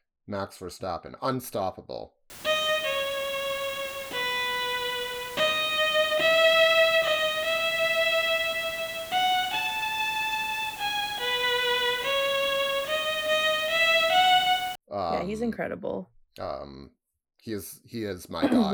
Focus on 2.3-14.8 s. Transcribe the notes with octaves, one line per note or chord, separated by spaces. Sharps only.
D#5
C#5
B4
D#5
E5
D#5
E5
F#5
A5
G#5
B4
C#5
D#5
D#5
E5
F#5